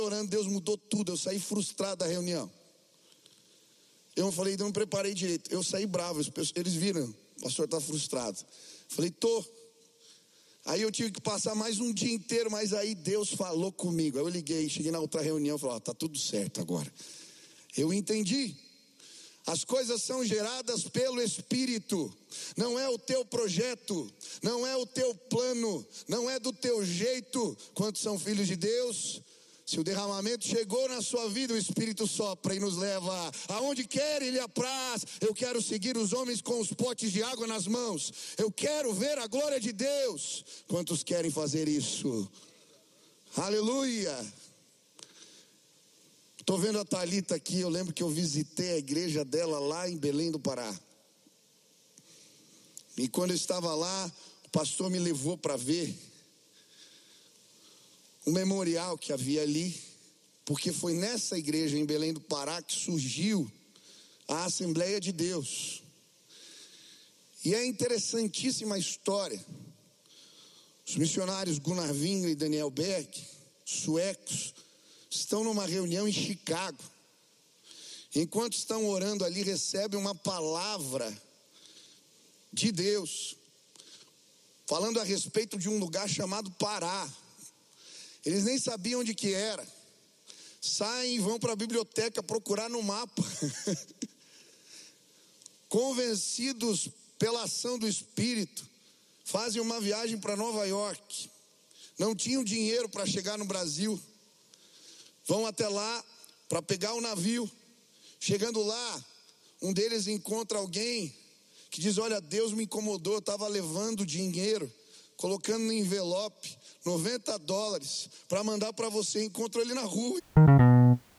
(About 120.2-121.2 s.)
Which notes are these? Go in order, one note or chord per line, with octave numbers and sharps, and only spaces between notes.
D#3
C#3
B2